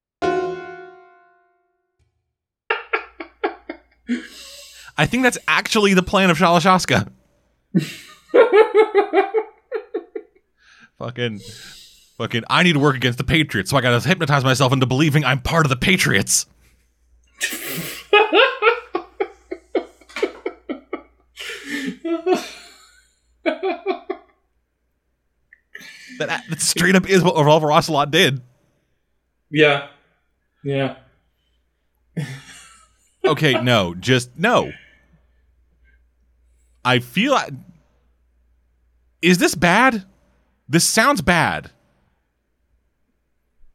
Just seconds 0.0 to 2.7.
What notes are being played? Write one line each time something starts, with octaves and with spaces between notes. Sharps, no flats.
F4 F#4